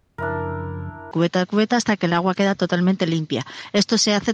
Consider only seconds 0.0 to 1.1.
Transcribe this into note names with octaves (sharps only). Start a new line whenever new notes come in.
F#2 C#3 F3 D4 E4 A#4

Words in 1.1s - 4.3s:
cubeta a cubeta hasta que el agua queda totalmente limpia. Esto se hace